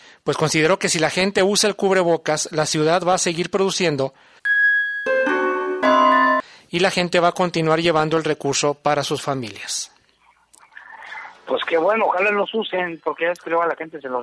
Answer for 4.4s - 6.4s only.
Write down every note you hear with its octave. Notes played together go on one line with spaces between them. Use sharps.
G#6
C5
D4 F#4
C4 C#5 D#5 E5 B5 C6
A6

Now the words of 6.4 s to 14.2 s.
y la gente va a continuar llevando el recurso para sus familias. Pues qué bueno, ojalá los usen, porque ya es que a la gente se los